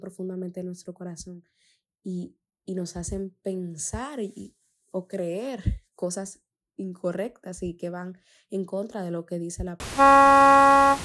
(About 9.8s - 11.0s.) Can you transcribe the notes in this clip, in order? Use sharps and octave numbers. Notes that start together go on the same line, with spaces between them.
C#4